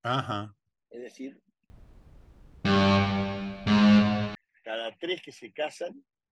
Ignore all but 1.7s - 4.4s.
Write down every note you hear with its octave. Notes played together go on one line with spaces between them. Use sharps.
G2
G#2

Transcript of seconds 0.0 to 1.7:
Ajá. Es decir,